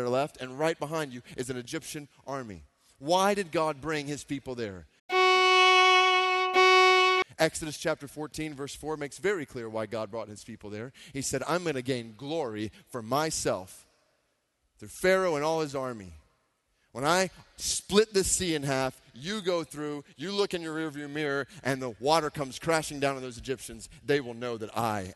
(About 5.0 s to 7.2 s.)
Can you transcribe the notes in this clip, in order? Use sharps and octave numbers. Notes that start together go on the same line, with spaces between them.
F#4
F#4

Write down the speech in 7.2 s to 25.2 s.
Exodus chapter 14, verse 4 makes very clear why God brought his people there. He said, I'm going to gain glory for myself through Pharaoh and all his army. When I split the sea in half, you go through, you look in your rearview mirror, and the water comes crashing down on those Egyptians, they will know that I